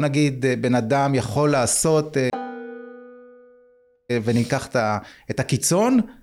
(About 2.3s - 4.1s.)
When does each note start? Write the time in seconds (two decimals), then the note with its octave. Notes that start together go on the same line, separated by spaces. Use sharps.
2.33 B3 A#4 G5